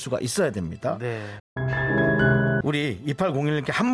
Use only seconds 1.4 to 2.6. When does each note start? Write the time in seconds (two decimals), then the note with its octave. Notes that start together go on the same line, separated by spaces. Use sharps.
1.56 C3 G#6
1.73 A6
1.77 G#6
1.88 D#3 G#3 C#4 E4
1.98 G#6
2.19 C3 F#6